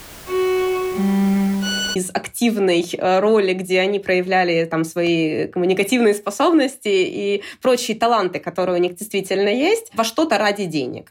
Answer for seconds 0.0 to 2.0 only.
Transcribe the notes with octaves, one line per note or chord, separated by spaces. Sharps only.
F#4
G3
F#6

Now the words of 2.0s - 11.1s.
из активной э, роли, где они проявляли там свои коммуникативные способности и прочие таланты, которые у них действительно есть, во что-то ради денег.